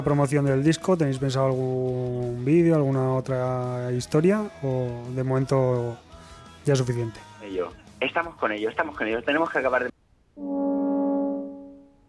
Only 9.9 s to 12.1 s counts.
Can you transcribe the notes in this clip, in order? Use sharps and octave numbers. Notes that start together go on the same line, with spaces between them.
G3 G#3 A#3 C#4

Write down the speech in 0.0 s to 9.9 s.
a promoción del disco, ¿tenéis pensado algún vídeo, alguna otra historia o de momento ya es suficiente? Ello. Estamos con ello, estamos con ello. Tenemos que acabar de